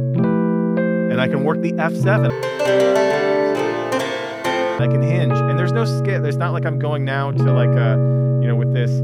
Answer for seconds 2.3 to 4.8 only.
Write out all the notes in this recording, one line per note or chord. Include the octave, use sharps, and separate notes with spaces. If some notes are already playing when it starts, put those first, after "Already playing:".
Already playing: C3 D#3 A3
C4
D4
C3 G3 C4
A#3
A3
D3 G3
A#2 F3 A3
C4
A2 A3 A#3
A2 F3 A3 C4